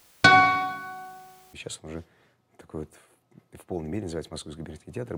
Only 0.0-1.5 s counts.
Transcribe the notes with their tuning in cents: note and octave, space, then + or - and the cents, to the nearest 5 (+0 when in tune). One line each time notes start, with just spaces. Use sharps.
F#4 +15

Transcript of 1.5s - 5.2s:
И сейчас он уже такой вот в, полной мере называется Московский губернский театр.